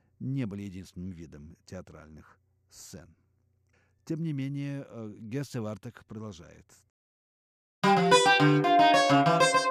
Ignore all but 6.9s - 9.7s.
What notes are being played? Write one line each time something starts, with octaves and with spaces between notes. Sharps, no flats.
G3
F3
B4
G4
D3
F4
D#4
C#5
C#3
E3
C5
C5